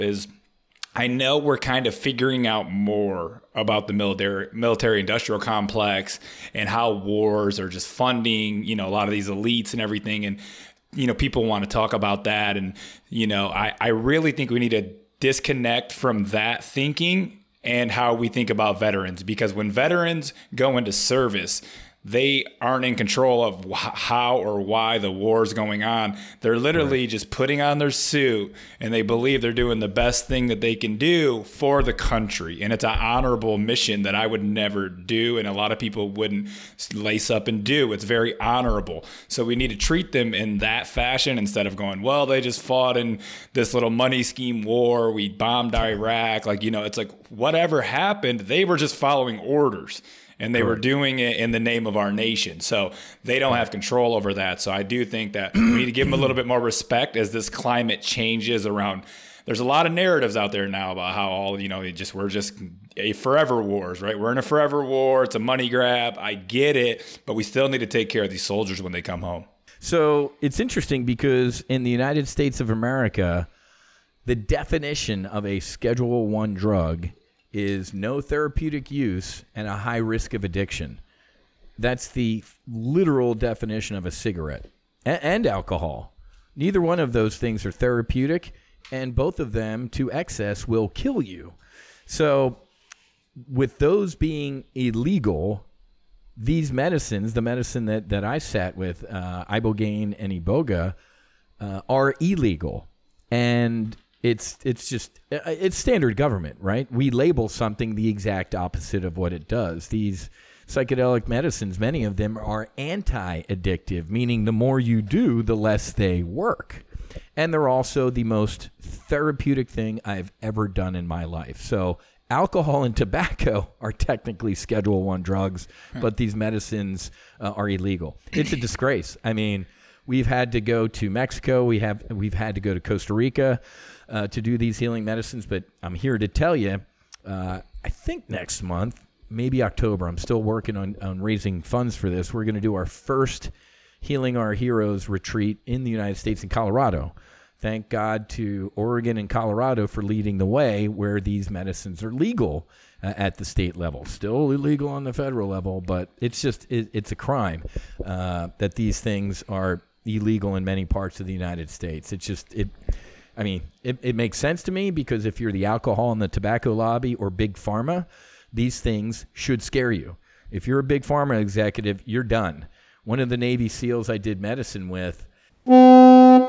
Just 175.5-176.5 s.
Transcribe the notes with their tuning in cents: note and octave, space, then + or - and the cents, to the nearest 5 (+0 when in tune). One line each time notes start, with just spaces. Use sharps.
C4 -45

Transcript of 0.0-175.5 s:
is I know we're kind of figuring out more about the military military industrial complex and how wars are just funding, you know, a lot of these elites and everything. And, you know, people want to talk about that. And, you know, I, I really think we need to disconnect from that thinking and how we think about veterans. Because when veterans go into service they aren't in control of wh- how or why the war is going on. They're literally right. just putting on their suit and they believe they're doing the best thing that they can do for the country. And it's an honorable mission that I would never do. And a lot of people wouldn't lace up and do. It's very honorable. So we need to treat them in that fashion instead of going, well, they just fought in this little money scheme war. We bombed Iraq. Like, you know, it's like whatever happened, they were just following orders and they Correct. were doing it in the name of our nation. So they don't have control over that. So I do think that we need to give them a little bit more respect as this climate changes around. There's a lot of narratives out there now about how all you know, just we're just a forever wars, right? We're in a forever war. It's a money grab. I get it, but we still need to take care of these soldiers when they come home. So it's interesting because in the United States of America, the definition of a Schedule One drug is no therapeutic use and a high risk of addiction. That's the literal definition of a cigarette and, and alcohol. Neither one of those things are therapeutic, and both of them to excess will kill you. So, with those being illegal, these medicines, the medicine that, that I sat with, uh, ibogaine and iboga, uh, are illegal. And it's it's just uh, it's standard government, right? We label something the exact opposite of what it does. These psychedelic medicines, many of them are anti-addictive, meaning the more you do, the less they work. And they're also the most therapeutic thing I've ever done in my life. So alcohol and tobacco are technically schedule 1 drugs, but these medicines uh, are illegal. It's a disgrace. I mean, we've had to go to Mexico, we have we've had to go to Costa Rica uh, to do these healing medicines. But I'm here to tell you, uh, I think next month, maybe October, I'm still working on, on raising funds for this. We're going to do our first Healing Our Heroes retreat in the United States in Colorado. Thank God to Oregon and Colorado for leading the way where these medicines are legal uh, at the state level. Still illegal on the federal level, but it's just, it, it's a crime uh, that these things are illegal in many parts of the United States. It's just, it, I mean, it, it makes sense to me because if you're the alcohol and the tobacco lobby or big pharma, these things should scare you. If you're a big pharma executive, you're done. One of the Navy SEALs I did medicine with,